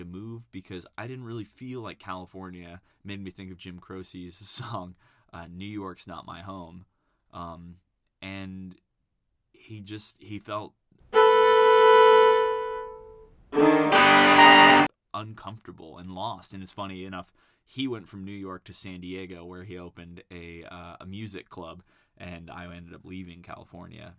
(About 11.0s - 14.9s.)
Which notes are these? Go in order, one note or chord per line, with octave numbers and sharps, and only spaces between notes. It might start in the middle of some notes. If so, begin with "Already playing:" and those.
A4 B4
D3 D#3
D3 G4 B5 D#6 F#6
A#5